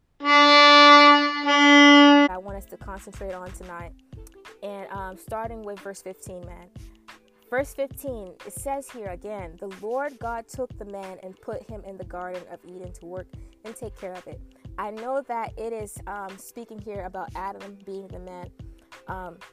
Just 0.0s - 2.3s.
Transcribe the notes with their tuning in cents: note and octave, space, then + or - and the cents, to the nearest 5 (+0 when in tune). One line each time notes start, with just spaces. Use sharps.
D4 -15
D4 -35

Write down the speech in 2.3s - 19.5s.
I want us to concentrate on tonight. And um, starting with verse 15, man. Verse 15, it says here again, the Lord God took the man and put him in the Garden of Eden to work and take care of it. I know that it is um, speaking here about Adam being the man, um,